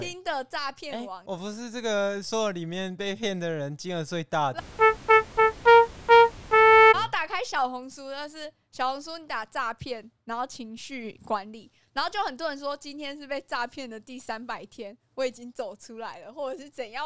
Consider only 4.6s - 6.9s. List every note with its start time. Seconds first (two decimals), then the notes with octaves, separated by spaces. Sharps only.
4.81 A4
5.09 A4
5.38 A4
5.67 A#4
6.10 A#4
6.53 A4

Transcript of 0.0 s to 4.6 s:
听的诈骗王，我不是这个所有里面被骗的人金额最大的。